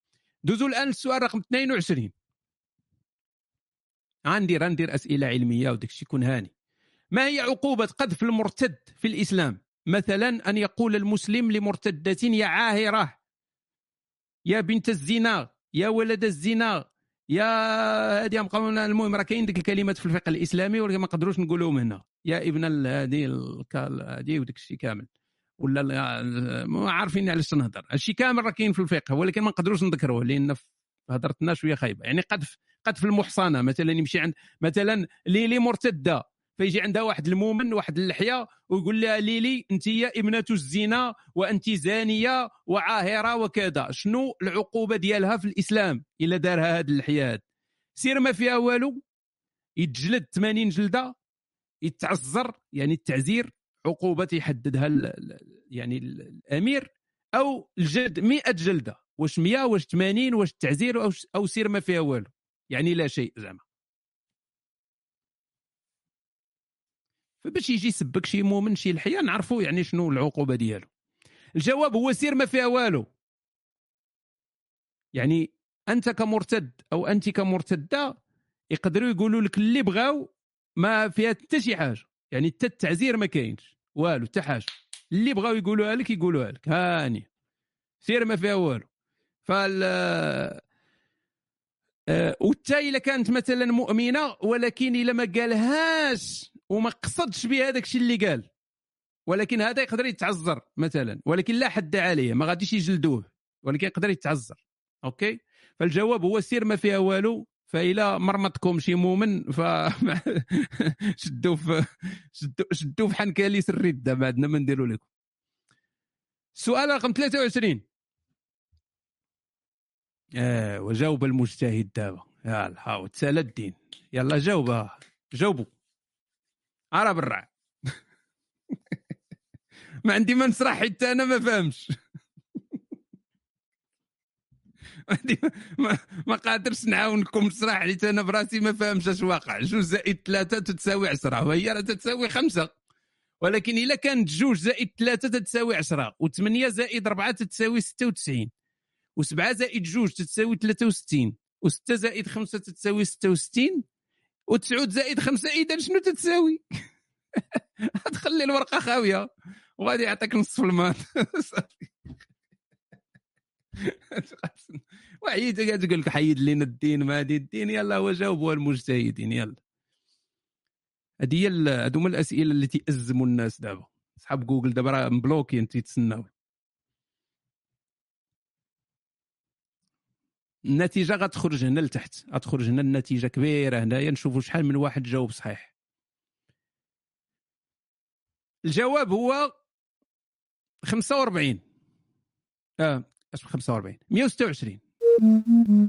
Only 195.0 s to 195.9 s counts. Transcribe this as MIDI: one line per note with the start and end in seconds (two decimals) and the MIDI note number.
195.03 195.19 70
195.20 195.36 57
195.47 195.62 58
195.67 195.83 56